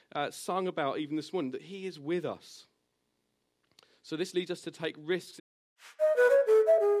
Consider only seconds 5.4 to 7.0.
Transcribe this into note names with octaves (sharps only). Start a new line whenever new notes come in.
D#5
B4
C#5
A4
E5
G#4